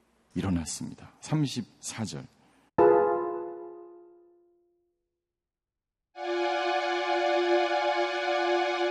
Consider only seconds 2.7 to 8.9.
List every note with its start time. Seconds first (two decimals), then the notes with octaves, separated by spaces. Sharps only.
2.78 F4 G#4 B4 A5
6.13 F4 D5 F#5 G#5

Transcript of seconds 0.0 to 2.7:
일어났습니다. 34절.